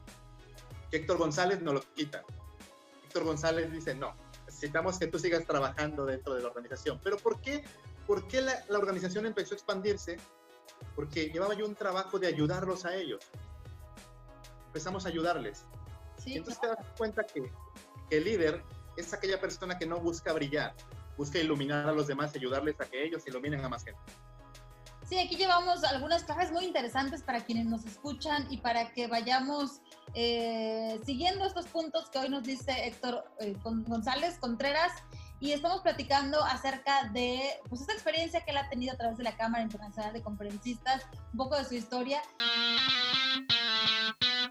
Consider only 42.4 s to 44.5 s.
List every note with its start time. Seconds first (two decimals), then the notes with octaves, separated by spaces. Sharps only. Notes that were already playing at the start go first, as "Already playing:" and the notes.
Already playing: A#3
42.77 C4
42.89 C4
42.95 B3
43.14 C4
43.50 A#3
43.68 A3
43.86 A3
44.22 B3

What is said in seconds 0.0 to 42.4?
que Héctor González no lo quita. Héctor González dice, no, necesitamos que tú sigas trabajando dentro de la organización. Pero ¿por qué, por qué la, la organización empezó a expandirse? Porque llevaba yo un trabajo de ayudarlos a ellos. Empezamos a ayudarles. Sí, y entonces te das cuenta que, que el líder es aquella persona que no busca brillar, busca iluminar a los demás, ayudarles a que ellos iluminen a más gente. Sí, aquí llevamos algunas claves muy interesantes para quienes nos escuchan y para que vayamos eh, siguiendo estos puntos que hoy nos dice Héctor eh, González Contreras y estamos platicando acerca de pues, esta experiencia que él ha tenido a través de la Cámara Internacional de Conferencistas, un poco de su historia